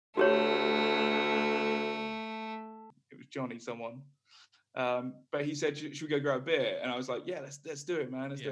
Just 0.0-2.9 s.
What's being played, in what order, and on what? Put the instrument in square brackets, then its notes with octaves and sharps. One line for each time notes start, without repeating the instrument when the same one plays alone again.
[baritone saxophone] D2 [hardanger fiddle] A3 [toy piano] F#4 G4 C#5